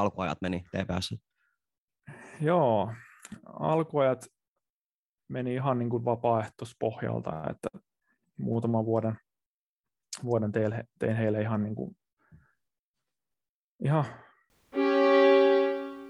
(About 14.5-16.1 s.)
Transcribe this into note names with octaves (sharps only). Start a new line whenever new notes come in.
C#4 G4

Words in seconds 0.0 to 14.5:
alkuajat meni TPS? Joo, alkuajat meni ihan niin kuin vapaaehtoispohjalta, että muutaman vuoden, vuoden tein, tein heille ihan, niin kuin, ihan